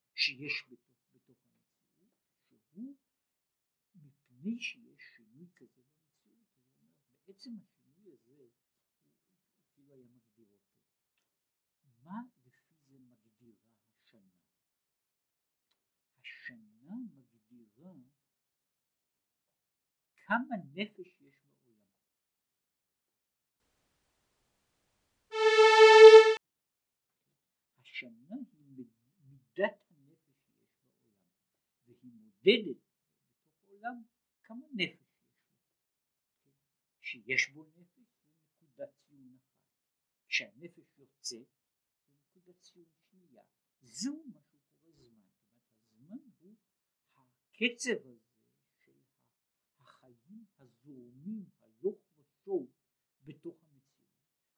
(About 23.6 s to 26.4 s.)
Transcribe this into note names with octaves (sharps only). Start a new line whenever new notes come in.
A4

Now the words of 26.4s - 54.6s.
השנה היא מידת הנפש שיש בעולם, והיא מודדת בתוך העולם כמה נפש יש לו. שיש בו נפש זו נקודת ציון אחת, כשהנפש יוצאת זו נקודת ציון שנייה, זהו מה שהוא קורא זמן, זאת הזמן הוא הקצב הזה של החיים הזורמים הלוך ושוב בתוך המציאות.